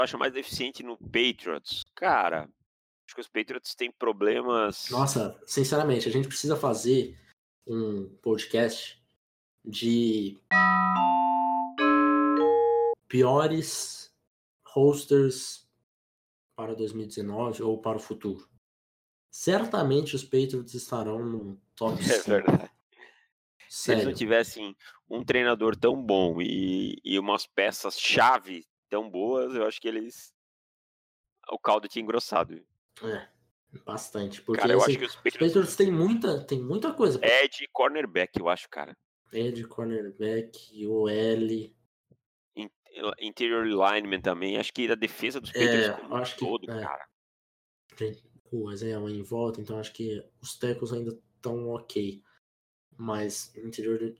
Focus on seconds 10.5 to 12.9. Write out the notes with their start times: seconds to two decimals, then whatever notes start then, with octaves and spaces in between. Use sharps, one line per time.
10.51 F#3 D#5 B5 D#6 E6
10.95 C4 F5 A5
11.78 D4 G#4 C#5 D#5 C6 E6
12.37 A#4 G#5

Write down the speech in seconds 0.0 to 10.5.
acha mais deficiente no Patriots? Cara, acho que os Patriots têm problemas. Nossa, sinceramente, a gente precisa fazer um podcast de